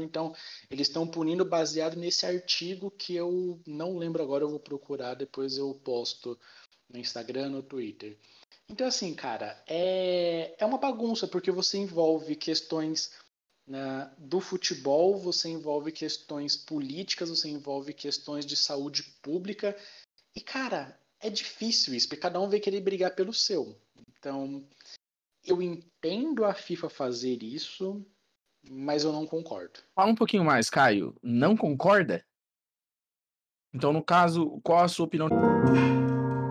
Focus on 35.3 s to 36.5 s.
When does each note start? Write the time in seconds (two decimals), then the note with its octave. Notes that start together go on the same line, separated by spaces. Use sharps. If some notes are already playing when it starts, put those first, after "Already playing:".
Already playing: G2 E3 A#3 F5
35.43 A#3
35.62 C3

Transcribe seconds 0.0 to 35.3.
Então, eles estão punindo baseado nesse artigo que eu não lembro agora, eu vou procurar, depois eu posto no Instagram, no Twitter. Então, assim, cara, é, é uma bagunça, porque você envolve questões né, do futebol, você envolve questões políticas, você envolve questões de saúde pública. E, cara, é difícil isso, porque cada um vai querer brigar pelo seu. Então, eu entendo a FIFA fazer isso, mas eu não concordo. Fala um pouquinho mais, Caio. Não concorda? Então, no caso, qual a sua opinião?